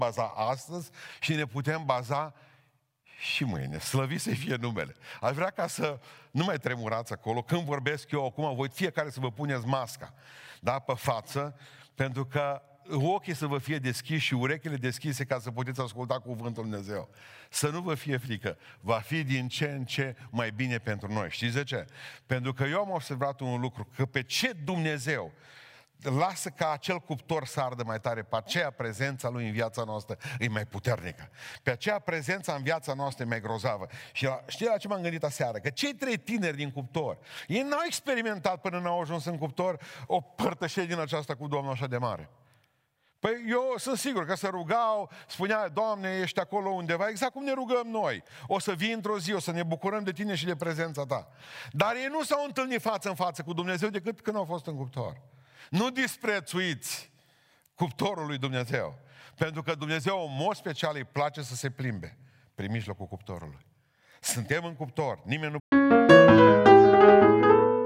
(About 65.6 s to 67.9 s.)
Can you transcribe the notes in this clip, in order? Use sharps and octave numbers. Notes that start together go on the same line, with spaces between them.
C#4
A#3
E3 C#5
A2
B4
G#3
A2 G4
G#3
G4
G#3 G#4
G4
A2 G#4
B3 G#4
A4
B3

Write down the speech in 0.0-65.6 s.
baza astăzi și ne putem baza și mâine. Slăvit să fie numele. Aș vrea ca să nu mai tremurați acolo. Când vorbesc eu acum, voi fiecare să vă puneți masca da, pe față, pentru că ochii să vă fie deschiși și urechile deschise ca să puteți asculta cuvântul Lui Dumnezeu. Să nu vă fie frică. Va fi din ce în ce mai bine pentru noi. Știți de ce? Pentru că eu am observat un lucru, că pe ce Dumnezeu lasă ca acel cuptor să ardă mai tare, pe aceea prezența lui în viața noastră e mai puternică. Pe aceea prezența în viața noastră e mai grozavă. Și la, știi la ce m-am gândit aseară? Că cei trei tineri din cuptor, ei n-au experimentat până n-au ajuns în cuptor o părtășie din aceasta cu Domnul așa de mare. Păi eu sunt sigur că se rugau, spunea, Doamne, ești acolo undeva, exact cum ne rugăm noi. O să vii într-o zi, o să ne bucurăm de tine și de prezența ta. Dar ei nu s-au întâlnit față în față cu Dumnezeu decât când au fost în cuptor. Nu disprețuiți cuptorul lui Dumnezeu. Pentru că Dumnezeu, în mod special, îi place să se plimbe prin mijlocul cuptorului. Suntem în cuptor. Nimeni nu